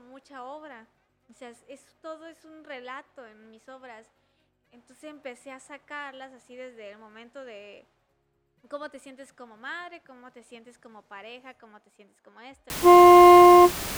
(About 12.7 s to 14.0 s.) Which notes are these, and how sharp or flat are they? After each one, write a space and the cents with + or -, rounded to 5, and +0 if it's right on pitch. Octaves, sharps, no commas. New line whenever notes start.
F4 +20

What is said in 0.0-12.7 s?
mucha obra. O sea, es, todo es un relato en mis obras. Entonces empecé a sacarlas así desde el momento de cómo te sientes como madre, cómo te sientes como pareja, cómo te sientes como esto,